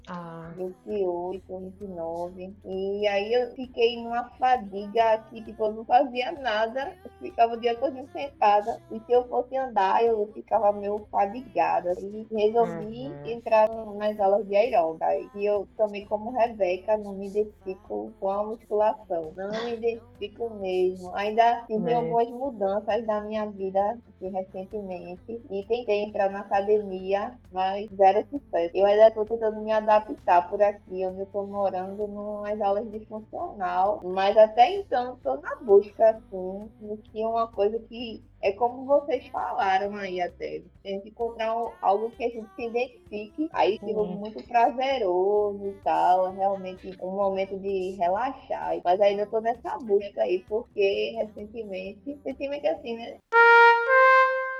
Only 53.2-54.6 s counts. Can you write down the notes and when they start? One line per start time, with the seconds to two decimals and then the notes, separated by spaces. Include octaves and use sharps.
53.34 A#4
53.88 C5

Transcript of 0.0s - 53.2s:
Ah. 28, 29. E aí eu fiquei numa fadiga que, tipo, eu não fazia nada, eu ficava o dia todo sentada. E se eu fosse andar, eu ficava meio fadigada. E resolvi uhum. entrar nas aulas de aeróbica. E eu também, como Rebeca, não me identifico com a musculação. Não me identifico mesmo. Ainda tive é. algumas mudanças na minha vida assim, recentemente e tentei entrar na academia, mas zero sucesso. Eu ainda estou tentando me adaptar por aqui, onde eu estou morando, nas aulas de funcional, mas até então estou na busca, assim, de uma coisa que é como vocês falaram aí até. A gente encontrar algo que a gente se identifique. Aí fica Uhum. muito prazeroso e tal. É realmente um momento de relaxar. Mas ainda tô nessa busca aí, porque recentemente, recentemente assim, né?